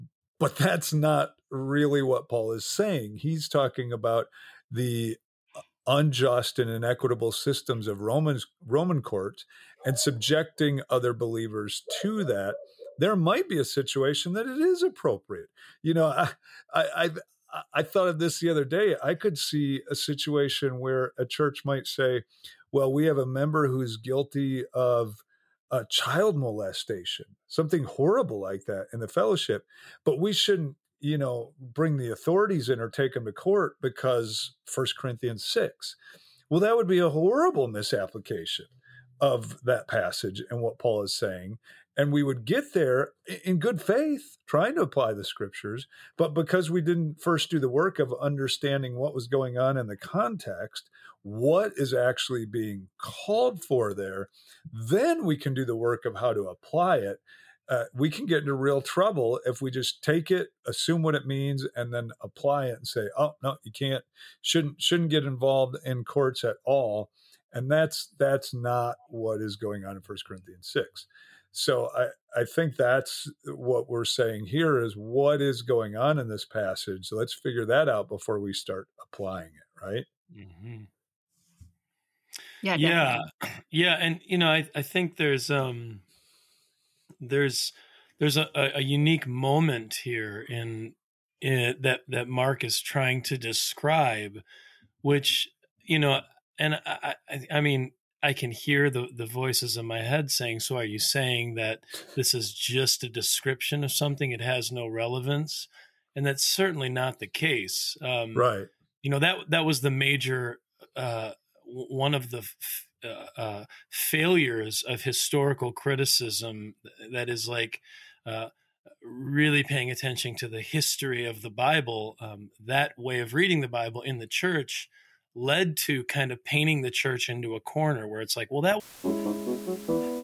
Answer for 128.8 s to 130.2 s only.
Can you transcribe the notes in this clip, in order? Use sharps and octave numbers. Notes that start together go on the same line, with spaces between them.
F#2 G#3 C#4 E4 G#4
G#2
B2
F#3
E3 B3 E4 B4 D5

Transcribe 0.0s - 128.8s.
But that's not really what Paul is saying. He's talking about the unjust and inequitable systems of Romans Roman courts and subjecting other believers to that there might be a situation that it is appropriate. You know, I, I, I, I thought of this the other day. I could see a situation where a church might say, well, we have a member who's guilty of a child molestation, something horrible like that in the fellowship, but we shouldn't, you know, bring the authorities in or take them to court because First Corinthians 6. Well, that would be a horrible misapplication of that passage and what Paul is saying. And we would get there in good faith, trying to apply the scriptures. But because we didn't first do the work of understanding what was going on in the context, what is actually being called for there, then we can do the work of how to apply it. Uh, we can get into real trouble if we just take it, assume what it means, and then apply it and say, "Oh no, you can't, shouldn't shouldn't get involved in courts at all." And that's that's not what is going on in First Corinthians six. So I, I think that's what we're saying here is what is going on in this passage. So let's figure that out before we start applying it, right? Mm-hmm. Yeah, yeah, yeah, and you know, I, I think there's um, there's there's a, a unique moment here in, in that that Mark is trying to describe, which you know, and I, I, I mean, I can hear the, the voices in my head saying, So are you saying that this is just a description of something? It has no relevance? And that's certainly not the case. Um, right. You know, that, that was the major, uh, one of the f- uh, uh, failures of historical criticism that is like, uh, really paying attention to the history of the Bible, um, that way of reading the Bible in the church led to kind of painting the church into a corner where it's like, well, that